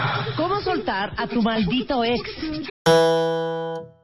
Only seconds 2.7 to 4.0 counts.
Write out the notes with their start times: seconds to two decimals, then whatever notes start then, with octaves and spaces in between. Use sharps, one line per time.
2.86 E3